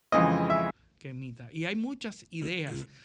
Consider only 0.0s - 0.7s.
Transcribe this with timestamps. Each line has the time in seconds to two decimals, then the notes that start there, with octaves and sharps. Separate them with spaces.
0.12 F2 C#3 E3 G#3 D#5
0.50 E5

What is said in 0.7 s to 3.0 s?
que emita. Y hay muchas ideas.